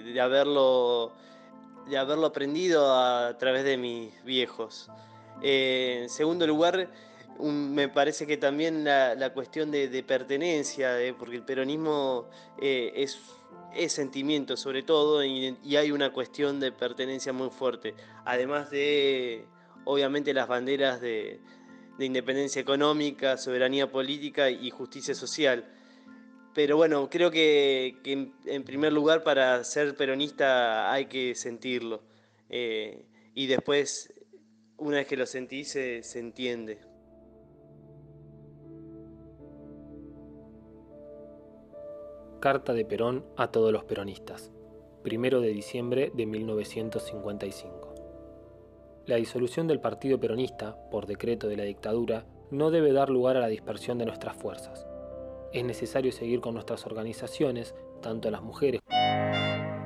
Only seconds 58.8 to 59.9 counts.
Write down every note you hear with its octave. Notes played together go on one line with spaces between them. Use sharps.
G#2 D#3 G#3 C4 F#5
F5